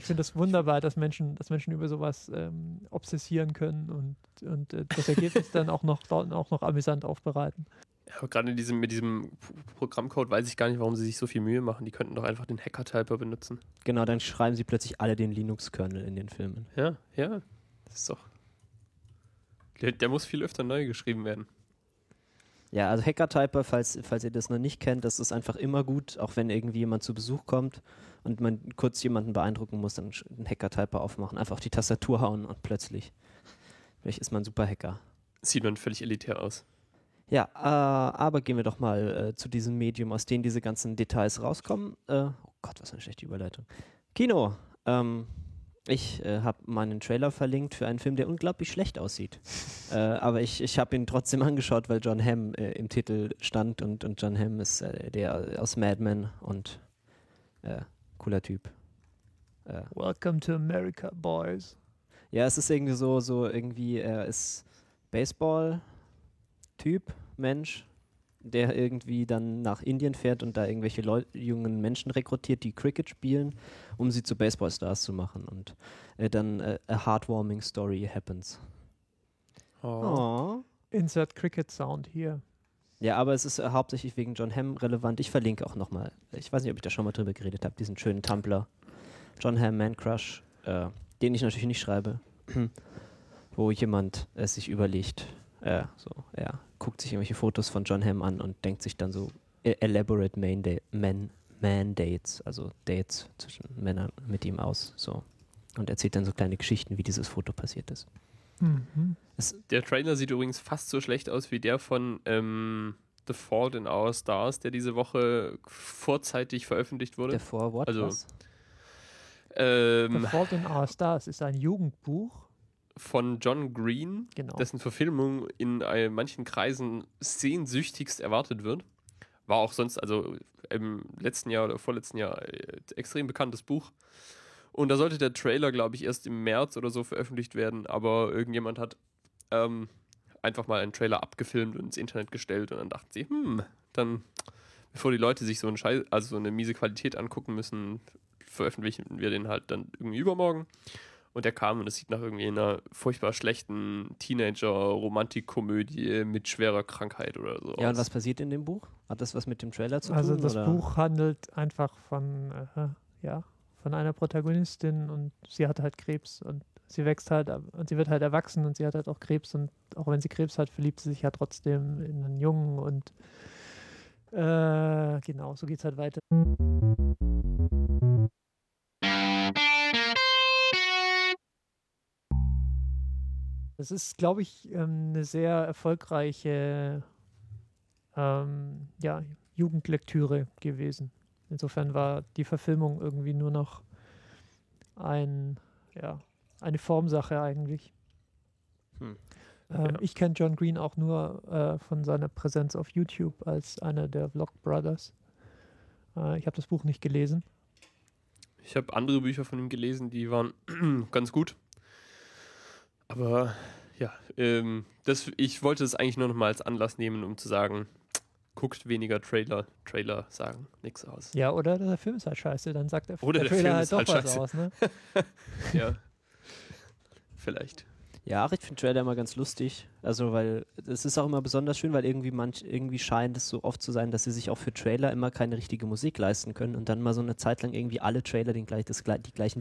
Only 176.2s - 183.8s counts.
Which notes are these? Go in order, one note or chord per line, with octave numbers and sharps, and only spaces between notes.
E3
C#2
D#2
A2
C#2
A#1
F#1
E2
C#2
C#2
B2
A2
G2
D4
A#3
C5
F#4
C2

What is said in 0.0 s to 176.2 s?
ich finde das wunderbar, dass Menschen, dass Menschen über sowas ähm, obsessieren können und, und äh, das Ergebnis dann auch noch, auch noch amüsant aufbereiten. Ja, gerade in diesem, mit diesem Programmcode weiß ich gar nicht, warum sie sich so viel Mühe machen. Die könnten doch einfach den Hacker-Typer benutzen. genau, dann schreiben sie plötzlich alle den Linux-Kernel in den Filmen. Ja, ja. Das ist doch. Der, der muss viel öfter neu geschrieben werden. Ja, also Hacker-Typer, falls, falls ihr das noch nicht kennt, das ist einfach immer gut, auch wenn irgendwie jemand zu Besuch kommt und man kurz jemanden beeindrucken muss, dann einen Hacker-Typer aufmachen, einfach auf die Tastatur hauen und plötzlich, vielleicht ist man ein super Hacker. Sieht man völlig elitär aus. Ja, äh, aber gehen wir doch mal äh, zu diesem Medium, aus dem diese ganzen Details rauskommen. Äh, oh Gott, was eine schlechte Überleitung. Kino. Ähm, ich äh, habe meinen Trailer verlinkt für einen Film, der unglaublich schlecht aussieht. äh, aber ich, ich habe ihn trotzdem angeschaut, weil John Hamm äh, im Titel stand und, und John Hamm ist der aus Mad Men und cooler Typ. Welcome to America, boys. ja, es ist irgendwie so, so irgendwie, er ist Baseball-Typ, Mensch, der irgendwie dann nach Indien fährt und da irgendwelche Leu jungen Menschen rekrutiert, die Cricket spielen, um sie zu Baseballstars zu machen. Und äh, dann äh, a heartwarming story happens. Oh. Insert Cricket Sound hier. Ja, aber es ist äh, hauptsächlich wegen John Hamm relevant. Ich verlinke auch nochmal, ich weiß nicht, ob ich da schon mal drüber geredet habe, diesen schönen Tumblr. John Hamm Man Crush, äh, den ich natürlich nicht schreibe, wo jemand es sich überlegt, äh, so, er guckt sich irgendwelche Fotos von John Hamm an und denkt sich dann so e- elaborate main da man, man Dates, also Dates zwischen Männern mit ihm aus, so. Und erzählt dann so kleine Geschichten, wie dieses Foto passiert ist. Mhm. Der Trailer sieht übrigens fast so schlecht aus wie der von ähm, The Fault in Our Stars, der diese Woche vorzeitig veröffentlicht wurde. der Vorwort, Also, was? The Ähm, Fault in Our Stars ist ein Jugendbuch. Von John Green, Genau. dessen Verfilmung in äh, manchen Kreisen sehnsüchtigst erwartet wird. War auch sonst, also im letzten Jahr oder vorletzten Jahr äh, extrem bekanntes Buch. Und da sollte der Trailer, glaube ich, erst im März oder so veröffentlicht werden, aber irgendjemand hat ähm, einfach mal einen Trailer abgefilmt und ins Internet gestellt und dann dachten sie, hm, dann, bevor die Leute sich so, einen Scheiß, also so eine miese Qualität angucken müssen, veröffentlichen wir den halt dann irgendwie übermorgen. Und der kam und es sieht nach irgendwie einer furchtbar schlechten Teenager-Romantikkomödie mit schwerer Krankheit oder so Ja, und aus. was passiert in dem Buch? Hat das was mit dem Trailer zu Also tun? das oder? Buch handelt einfach von, äh, ja, von einer Protagonistin und sie hat halt Krebs und sie wächst halt und sie wird halt erwachsen und sie hat halt auch Krebs und auch wenn sie Krebs hat, verliebt sie sich ja trotzdem in einen Jungen und äh, genau, so geht es halt weiter.